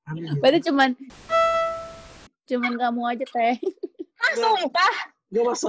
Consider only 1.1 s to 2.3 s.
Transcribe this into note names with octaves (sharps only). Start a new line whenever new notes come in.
E5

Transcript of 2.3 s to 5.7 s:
cuman kamu aja teh. Ah, sumpah. Enggak masalah.